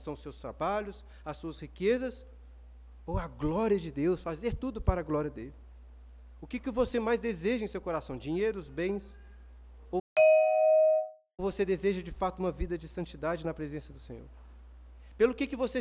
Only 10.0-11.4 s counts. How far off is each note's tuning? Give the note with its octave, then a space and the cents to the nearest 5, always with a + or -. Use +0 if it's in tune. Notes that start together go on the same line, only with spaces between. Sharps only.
D#5 +15 F#5 +0